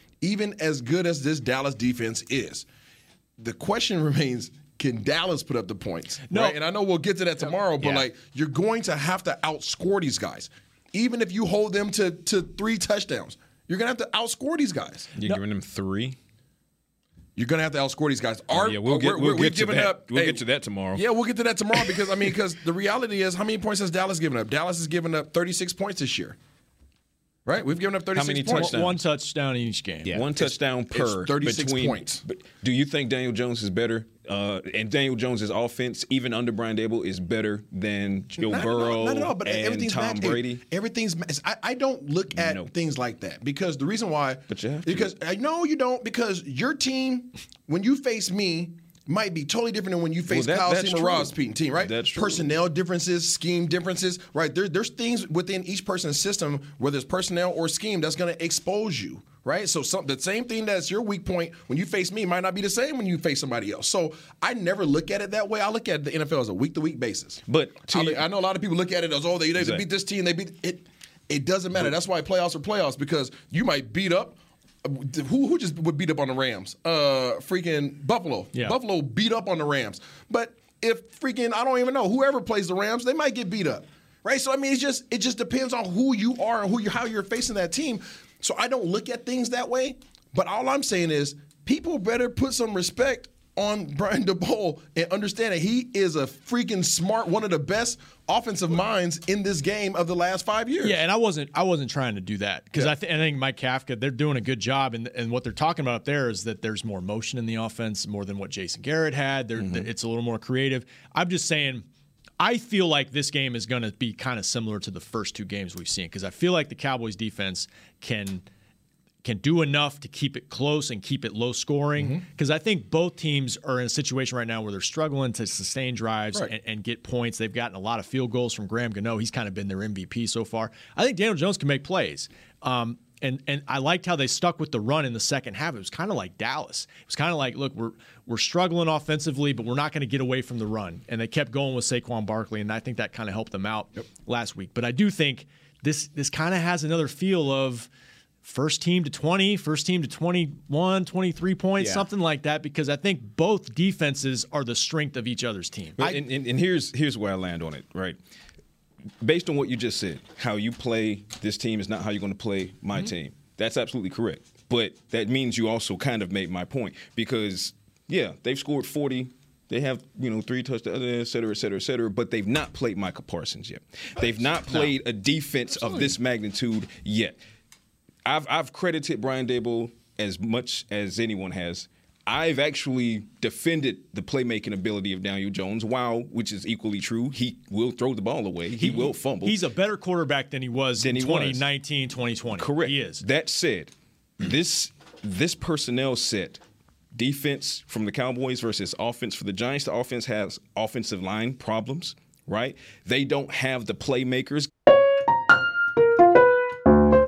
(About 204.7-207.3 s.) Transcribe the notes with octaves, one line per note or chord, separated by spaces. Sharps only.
C#5
A#5
F6
A#4
F4
B4
D2
C5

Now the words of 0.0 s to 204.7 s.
Even as good as this Dallas defense is. The question remains can Dallas put up the points? No. Right? And I know we'll get to that tomorrow, but Yeah. like you're going to have to outscore these guys. Even if you hold them to, to three touchdowns, you're going to have to outscore these guys. You're giving them three. You're gonna have to outscore these guys. Oh, Our, yeah, we'll get- we're- we'll we've get to that. up. We'll get to that tomorrow. Yeah, we'll get to that tomorrow because I mean, because the reality is, how many points has Dallas given up? Dallas has given up 36 points this year. Right, we've given up 36 many points. touchdowns? One touchdown in each game. One touchdown per 36 between, points. Do you think Daniel Jones is better? Uh, and Daniel Jones' offense, even under Brian Daboll, is better than Joe Not at Burrow all, not at all, but and everything's Tom matched. Brady. Everything's. I, I don't look at No. things like that because the reason why. But you have to. Because I know you don't because your team, when you face me. Might be totally different than when you face Well, that- Kyle Seamer. Ross Pete team, right? That's true. Personnel differences, scheme differences, right? There, there's things within each person's system, whether it's personnel or scheme, that's going to expose you, right? So some, the same thing that's your weak point when you face me might not be the same when you face somebody else. So I never look at it that way. I look at the NFL as a week to week basis. But I, you- I know a lot of people look at it as oh they, they Exactly. beat this team they beat it. It doesn't matter. That's why playoffs are playoffs because you might beat up. Who who just would beat up on the Rams? Uh, freaking Buffalo. Yeah. Buffalo beat up on the Rams. But if freaking I don't even know whoever plays the Rams, they might get beat up, right? So I mean, it's just it just depends on who you are and who you how you're facing that team. So I don't look at things that way. But all I'm saying is people better put some respect on Brian Daboll and understand that he is a freaking smart, one of the best offensive minds in this game of the last five years. Yeah, and I wasn't I wasn't trying to do that because I, th- I think Mike Kafka they're doing a good job, and and what they're talking about up there is that there's more motion in the offense, more than what Jason Garrett had. They're, mm-hmm. It's a little more creative. I'm just saying. I feel like this game is going to be kind of similar to the first two games we've seen because I feel like the Cowboys defense can can do enough to keep it close and keep it low scoring. Because I think both teams are in a situation right now where they're struggling to sustain drives Right. and, and get points. They've gotten a lot of field goals from Graham Gano. He's kind of been their MVP so far. I think Daniel Jones can make plays. Um, and and I liked how they stuck with the run in the second half. It was kind of like Dallas. It was kind of like, look, we're we're struggling offensively, but we're not going to get away from the run. And they kept going with Saquon Barkley, and I think that kind of helped them out last week. But I do think this this kind of has another feel of first team to 20, first team to 21, 23 points, Yeah. something like that, because I think both defenses are the strength of each other's team. But- and, and, and here's here's where I land on it, right? Based on what you just said, how you play this team is not how you're going to play my Mm-hmm. team. That's absolutely correct. But that means you also kind of made my point because, yeah, they've scored 40. They have, you know, three touchdowns, et cetera, et cetera, et cetera, but they've not played Micah Parsons yet. They've not played a defense of this magnitude yet. I've I've credited Brian Daboll as much as anyone has. I've actually defended the playmaking ability of Daniel Jones, while which is equally true. He will throw the ball away. He, will fumble. He's a better quarterback than he was Than in he was. 2019, 2020. Correct. He is. That said, this this personnel set, defense from the Cowboys versus offense for the Giants. The offense has offensive line problems. Right, they don't have the playmakers.